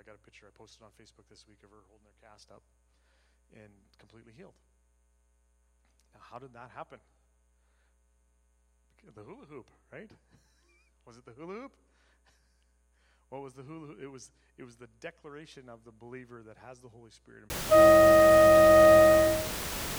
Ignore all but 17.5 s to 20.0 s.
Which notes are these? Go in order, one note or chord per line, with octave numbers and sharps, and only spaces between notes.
C2 A2 D#5